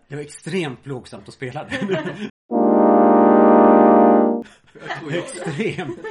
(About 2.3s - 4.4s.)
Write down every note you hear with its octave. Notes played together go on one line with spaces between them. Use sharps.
G#3 A#3 D4 D#4 F4 G4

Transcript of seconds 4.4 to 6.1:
det. extremt.